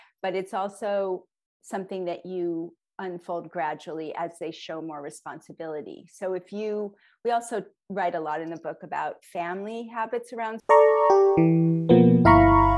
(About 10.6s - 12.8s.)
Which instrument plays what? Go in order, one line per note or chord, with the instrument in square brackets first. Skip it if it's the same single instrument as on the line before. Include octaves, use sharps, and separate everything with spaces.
[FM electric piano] A4 D5 A#5 C#6
G4
E3
B2 F3 A#3 B3
G1 E4 F5 A#5 B5 C#6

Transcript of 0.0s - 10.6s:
but it's also something that you unfold gradually as they show more responsibility. So if you we also write a lot in the book about family habits around